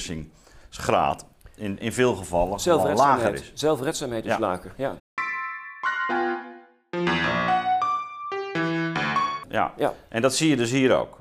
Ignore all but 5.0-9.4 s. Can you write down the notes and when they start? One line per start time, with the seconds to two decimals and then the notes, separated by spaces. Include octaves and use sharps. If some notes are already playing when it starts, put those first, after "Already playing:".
5.18 C6 C#6 E6 A6 B6 D7
5.83 C6 C#6 F6 F#6 A#6
6.09 B3 F4 G5 G#5
6.93 F3
7.07 E2
7.24 A#1
7.48 F#5
7.82 D6
8.32 G4
8.55 E3
8.95 D2
9.16 C#6